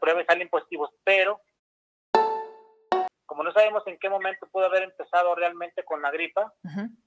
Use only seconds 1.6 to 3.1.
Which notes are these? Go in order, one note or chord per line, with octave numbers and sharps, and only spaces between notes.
A4
F#4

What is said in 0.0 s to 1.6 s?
prueba y salen positivos, pero